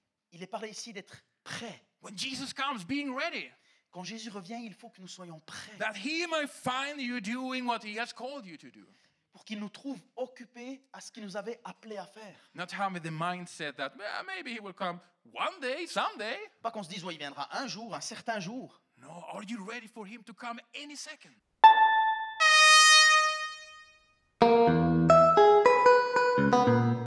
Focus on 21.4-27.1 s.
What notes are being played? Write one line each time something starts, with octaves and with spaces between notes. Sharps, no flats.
A5
D#5
A#3
E2
E5
G#4
B4
B4
B4
C#2
B3
A#2